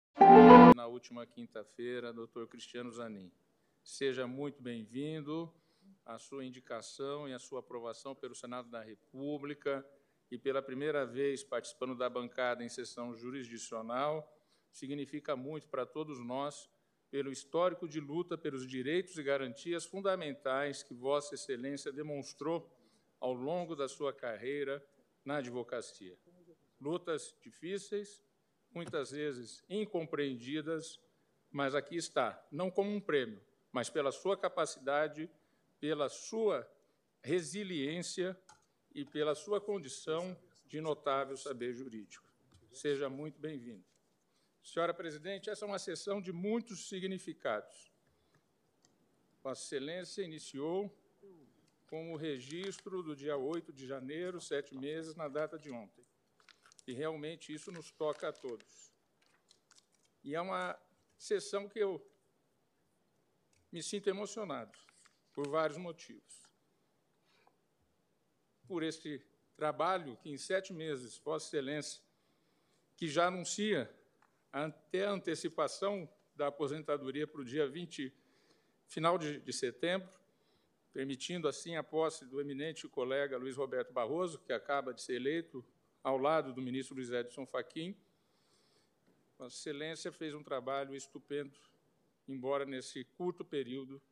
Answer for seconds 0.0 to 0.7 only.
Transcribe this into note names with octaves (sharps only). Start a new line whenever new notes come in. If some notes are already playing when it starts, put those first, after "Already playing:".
F3 B3 D4 F4 G4 G5
A4 A5
B4 B5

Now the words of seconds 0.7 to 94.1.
na última quinta-feira, doutor Cristiano Zanin. Seja muito bem-vindo. A sua indicação e a sua aprovação pelo Senado da República e pela primeira vez participando da bancada em sessão jurisdicional significa muito para todos nós pelo histórico de luta pelos direitos e garantias fundamentais que Vossa Excelência demonstrou ao longo da sua carreira na advocacia. Lutas difíceis, muitas vezes incompreendidas, mas aqui está, não como um prêmio, mas pela sua capacidade, pela sua resiliência e pela sua condição de notável saber jurídico. Seja muito bem-vindo. Senhora Presidente, essa é uma sessão de muitos significados. Vossa Excelência iniciou com o registro do dia 8 de janeiro, sete meses, na data de ontem. E realmente isso nos toca a todos. E é uma sessão que eu me sinto emocionado, por vários motivos. Por este trabalho que, em sete meses, Vossa Excelência, que já anuncia até a antecipação da aposentadoria para o dia 20, final de, de setembro, permitindo assim a posse do eminente colega Luiz Roberto Barroso, que acaba de ser eleito ao lado do ministro Luiz Edson Fachin. Vossa Excelência fez um trabalho estupendo, embora nesse curto período